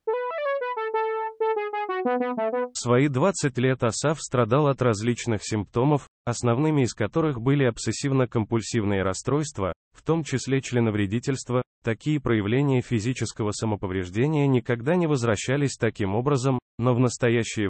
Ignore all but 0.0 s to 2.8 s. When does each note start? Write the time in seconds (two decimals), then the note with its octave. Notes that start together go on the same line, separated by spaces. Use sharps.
0.07 A4
0.13 B4
0.31 E5
0.38 D5
0.46 C#5
0.61 B4
0.77 A4
0.94 A4
1.40 A4
1.56 G#4
1.73 G#4
1.89 F#4
2.05 B3
2.20 B3
2.37 A3
2.52 B3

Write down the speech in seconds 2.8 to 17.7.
свои 20 лет Асав страдал от различных симптомов, основными из которых были обсессивно-компульсивные расстройства, в том числе членовредительство. Такие проявления физического самоповреждения никогда не возвращались таким образом, но в настоящее